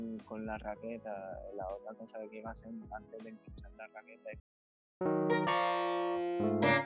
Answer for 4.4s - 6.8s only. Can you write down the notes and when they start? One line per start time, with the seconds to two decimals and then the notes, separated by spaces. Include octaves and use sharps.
5.01 D#3 F#3
5.30 A#4
5.47 F3 D5 A#5 C#6
6.40 G#2 A3
6.62 C#3 A#3 D4